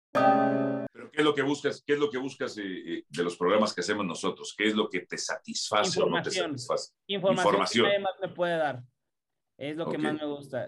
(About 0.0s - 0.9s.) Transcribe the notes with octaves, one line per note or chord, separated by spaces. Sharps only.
C3 G#3 A3 C#4 G4 D5 D#5 D#6